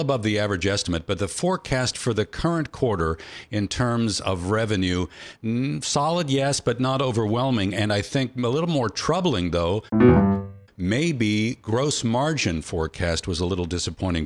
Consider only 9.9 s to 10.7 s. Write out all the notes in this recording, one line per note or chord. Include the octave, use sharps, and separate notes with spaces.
A2
B2
E2
G2